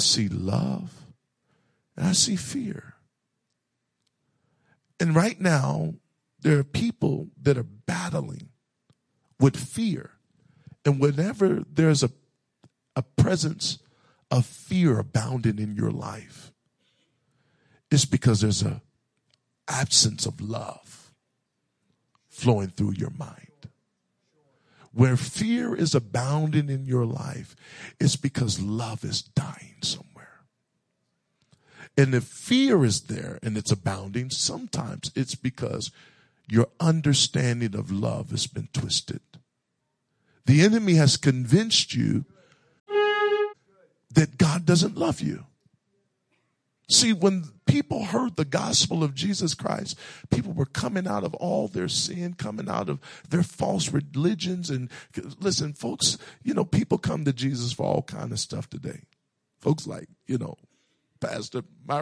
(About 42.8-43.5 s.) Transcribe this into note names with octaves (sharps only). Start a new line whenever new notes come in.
G#4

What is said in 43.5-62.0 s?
that God doesn't love you. See, when people heard the gospel of Jesus Christ, people were coming out of all their sin, coming out of their false religions. And listen, folks, you know, people come to Jesus for all kind of stuff today. Folks like, you know, Pastor, my